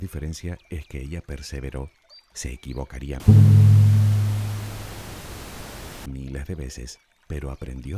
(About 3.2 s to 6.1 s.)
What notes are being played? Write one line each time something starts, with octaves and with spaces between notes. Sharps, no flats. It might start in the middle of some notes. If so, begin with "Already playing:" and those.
G#2 D3 A3